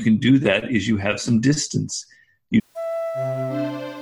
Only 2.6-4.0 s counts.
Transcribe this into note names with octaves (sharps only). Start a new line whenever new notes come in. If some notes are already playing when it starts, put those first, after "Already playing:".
E5
C3
D4 C5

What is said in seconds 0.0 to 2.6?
can do that is you have some distance. You